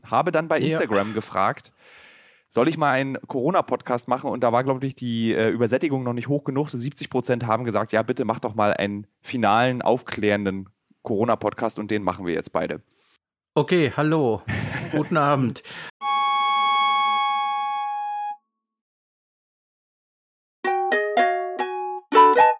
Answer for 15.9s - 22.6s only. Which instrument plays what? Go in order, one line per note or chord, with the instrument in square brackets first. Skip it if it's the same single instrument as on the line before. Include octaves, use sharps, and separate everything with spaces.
[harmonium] G#5 [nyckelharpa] C#6
[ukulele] F#4 G5
G#4 D#5
F#4 C#5 D#5 F5
F#4 G#5
D4 F#4 A4 B5
B4 D#5 G#5 A5